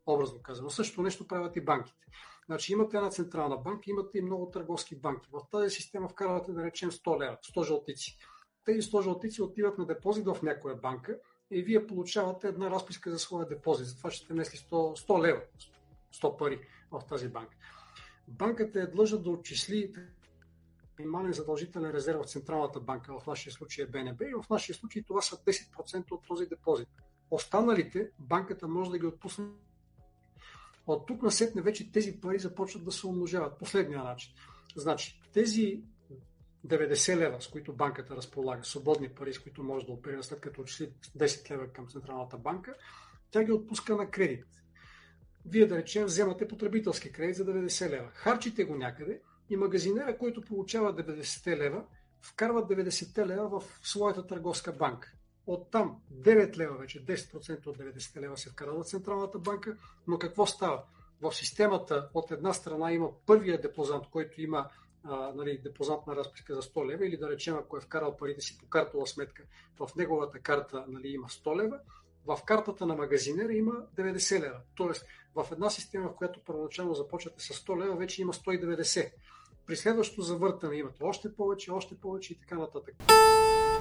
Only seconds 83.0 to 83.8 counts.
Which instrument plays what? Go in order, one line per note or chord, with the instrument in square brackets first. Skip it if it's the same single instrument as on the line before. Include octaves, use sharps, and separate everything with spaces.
[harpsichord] A4